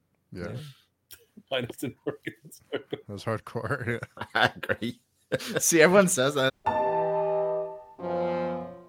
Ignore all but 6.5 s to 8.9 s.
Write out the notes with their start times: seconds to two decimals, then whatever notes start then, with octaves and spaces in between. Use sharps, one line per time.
6.66 E3 G4 D#5 A5
8.00 F#2 B2 F3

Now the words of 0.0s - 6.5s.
Yeah, Minus ten burgers. that was hardcore. Yeah. I agree. See, everyone says that.